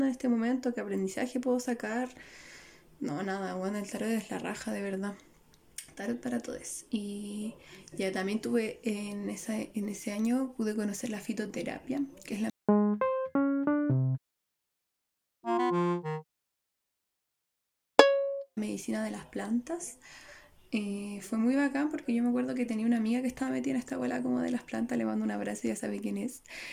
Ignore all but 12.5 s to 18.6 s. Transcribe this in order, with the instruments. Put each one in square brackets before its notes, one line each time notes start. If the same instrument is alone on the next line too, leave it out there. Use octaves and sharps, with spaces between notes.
[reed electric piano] G#3
C5
C#4
D4
C3
[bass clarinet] A#3 [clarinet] F4
[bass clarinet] B3
F3
D#3
[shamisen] C#5